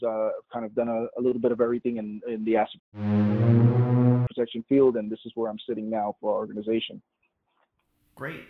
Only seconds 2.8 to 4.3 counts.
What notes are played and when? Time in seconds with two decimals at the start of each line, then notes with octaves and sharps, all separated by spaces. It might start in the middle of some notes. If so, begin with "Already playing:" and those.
2.92 G#2
3.23 A#2
3.52 B2
3.82 B2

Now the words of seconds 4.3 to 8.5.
protection field, and this is where I'm sitting now for our organization. Great.